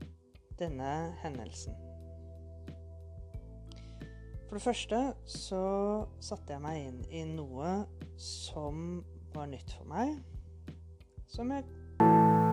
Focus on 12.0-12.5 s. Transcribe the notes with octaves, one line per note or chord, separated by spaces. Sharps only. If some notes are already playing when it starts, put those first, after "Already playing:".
Already playing: A2 E3 A3 F#4 A4 A5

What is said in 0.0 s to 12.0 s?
denne hendelsen? For det første så satte jeg meg inn i noe som var nytt for meg, som jeg